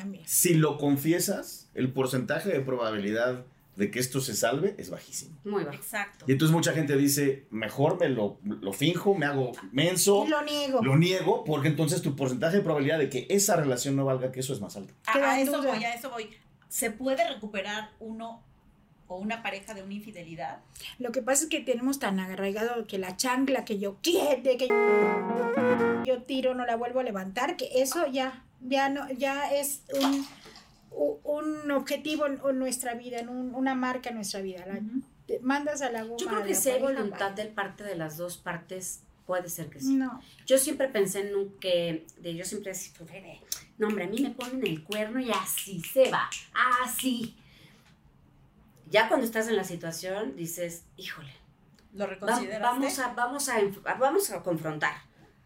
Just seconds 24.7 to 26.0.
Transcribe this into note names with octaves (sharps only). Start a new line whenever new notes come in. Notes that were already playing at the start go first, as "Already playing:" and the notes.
Already playing: A#3 G#4
G#3
F#3
G#3
A#3
B4
A#4
C#5
A#2
B4
F#2
A#4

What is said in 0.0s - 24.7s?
si lo confiesas, el porcentaje de probabilidad de que esto se salve es bajísimo. Muy bajo. Exacto. Y entonces mucha gente dice, mejor me lo, lo finjo, me hago menso, Y lo niego. lo niego, porque entonces tu porcentaje de probabilidad de que esa relación no valga que eso es más alto. A, a eso voy, a eso voy. ¿Se puede recuperar uno o una pareja de una infidelidad? Lo que pasa es que tenemos tan arraigado que la chancla que yo quiete, que